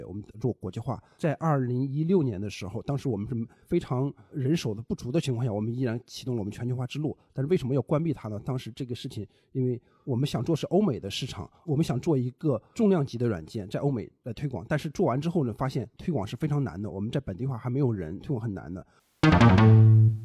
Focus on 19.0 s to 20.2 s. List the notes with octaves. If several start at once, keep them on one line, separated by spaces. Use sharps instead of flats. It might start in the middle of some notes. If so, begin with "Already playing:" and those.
D#3
F2
A#2
F#2
A2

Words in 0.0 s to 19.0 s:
我们做国际化，在二零一六年的时候，当时我们是非常人手的不足的情况下，我们依然启动了我们全球化之路。但是为什么要关闭它呢？当时这个事情，因为我们想做是欧美的市场，我们想做一个重量级的软件在欧美来推广，但是做完之后呢，发现推广是非常难的。我们在本地化还没有人，推广很难的。